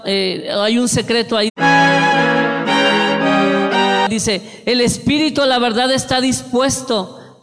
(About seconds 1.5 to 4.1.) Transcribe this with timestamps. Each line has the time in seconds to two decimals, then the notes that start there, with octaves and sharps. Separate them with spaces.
1.61 E3 G3 C#4 G#5 B5
2.14 E3 A#3 C#4
2.67 E3 G#3 C#4 G5 A#5
3.20 G3 C#4 D#5 G5
3.74 G3 B3 G5 A#5